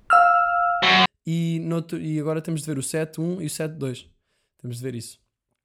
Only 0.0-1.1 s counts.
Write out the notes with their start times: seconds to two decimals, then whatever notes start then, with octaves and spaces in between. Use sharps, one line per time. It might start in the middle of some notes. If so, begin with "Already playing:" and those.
0.10 F5 E6 F6
0.83 F#2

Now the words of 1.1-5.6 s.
e, no outro, e agora temos de ver o 7 1 e o 7 2. Temos de ver isso.